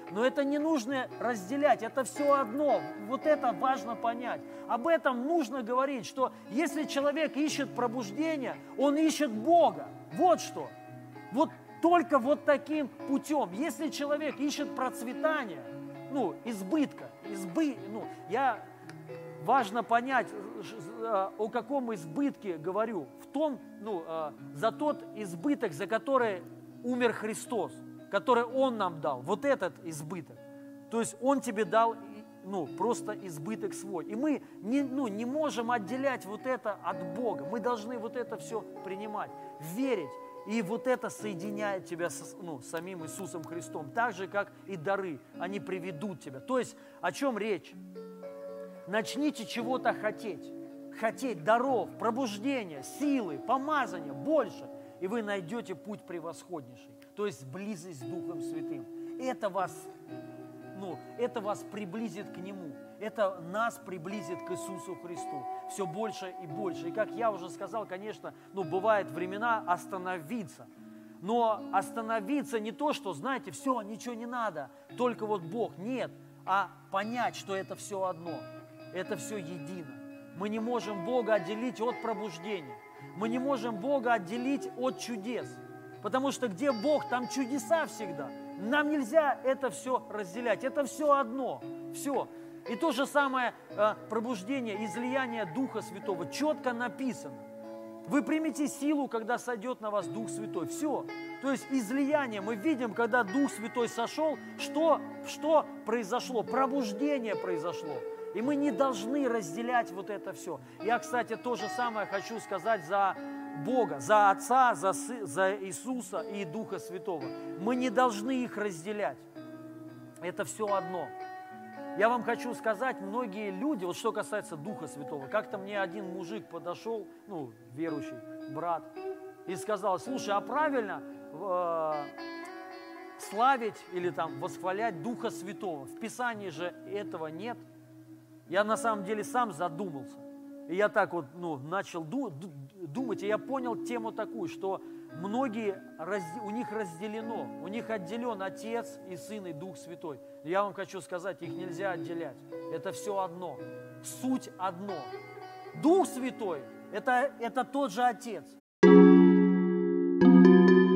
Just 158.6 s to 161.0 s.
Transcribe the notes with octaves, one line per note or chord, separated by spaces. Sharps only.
F#3 C#4 F4 G#4
F#3 C4 F4
F#4
F#4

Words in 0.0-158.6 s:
Но это не нужно разделять, это все одно. Вот это важно понять. Об этом нужно говорить, что если человек ищет пробуждение, он ищет Бога. Вот что. Вот только вот таким путем. Если человек ищет процветание, ну, избытка, избы, ну, я, важно понять, э, о каком избытке говорю, в том, ну, э, за тот избыток, за который умер Христос, который Он нам дал, вот этот избыток. То есть Он тебе дал ну, просто избыток свой. И мы не, ну, не можем отделять вот это от Бога. Мы должны вот это все принимать, верить и вот это соединяет тебя с ну, самим Иисусом Христом, так же, как и дары, они приведут тебя. То есть о чем речь? Начните чего-то хотеть. Хотеть даров, пробуждения, силы, помазания, больше. И вы найдете путь превосходнейший. То есть близость с Духом Святым. Это вас, ну, это вас приблизит к Нему это нас приблизит к Иисусу Христу все больше и больше. И как я уже сказал, конечно, ну, бывают времена остановиться. Но остановиться не то, что, знаете, все, ничего не надо, только вот Бог. Нет, а понять, что это все одно, это все едино. Мы не можем Бога отделить от пробуждения. Мы не можем Бога отделить от чудес. Потому что где Бог, там чудеса всегда. Нам нельзя это все разделять. Это все одно. Все. И то же самое э, пробуждение, излияние Духа Святого четко написано. Вы примете силу, когда сойдет на вас Дух Святой. Все. То есть излияние. Мы видим, когда Дух Святой сошел, что, что произошло? Пробуждение произошло. И мы не должны разделять вот это все. Я, кстати, то же самое хочу сказать за Бога, за Отца, за, за Иисуса и Духа Святого. Мы не должны их разделять. Это все одно. Я вам хочу сказать, многие люди, вот что касается Духа Святого, как-то мне один мужик подошел, ну, верующий брат, и сказал, слушай, а правильно э, славить или там восхвалять Духа Святого? В Писании же этого нет. Я на самом деле сам задумался. И я так вот ну, начал думать, и я понял тему такую, что многие, у них разделено, у них отделен Отец и Сын и Дух Святой. Я вам хочу сказать, их нельзя отделять. Это все одно. Суть одно. Дух Святой это,– это тот же Отец,